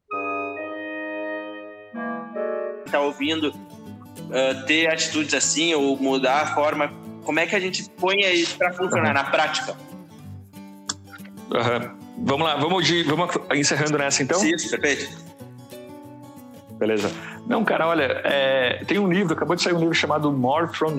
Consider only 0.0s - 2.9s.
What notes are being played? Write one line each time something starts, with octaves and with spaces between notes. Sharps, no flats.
G2 G#4 D#6
G#2 D#4 D#5
E3 G#3 A#3
G#3 F#4 A4 D5 D#5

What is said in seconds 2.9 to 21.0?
está ouvindo, uh, ter atitudes assim ou mudar a forma, como é que a gente põe isso para funcionar uhum. na prática? Uhum. Vamos lá, vamos, de, vamos encerrando nessa então? Isso, perfeito. Beleza. Não, cara, olha, é, tem um livro, acabou de sair um livro chamado More from